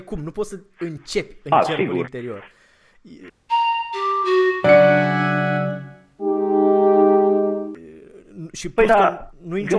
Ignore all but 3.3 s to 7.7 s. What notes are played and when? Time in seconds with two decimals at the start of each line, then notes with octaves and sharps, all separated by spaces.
3.50 A#5
3.93 G4
4.24 F#4
4.64 C#3 F#3 D4 D5 E5 F#5 G#5 C#7
6.21 G#3 D#4 G4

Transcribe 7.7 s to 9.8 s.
Și păi da, nu e nicio